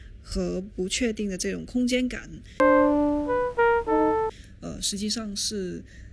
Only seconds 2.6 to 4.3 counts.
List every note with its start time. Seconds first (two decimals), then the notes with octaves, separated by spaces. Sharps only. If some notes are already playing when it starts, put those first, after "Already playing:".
Already playing: D4 C5
3.28 B4
3.58 A#4
3.88 D#4 A4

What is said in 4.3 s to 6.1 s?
呃，实际上是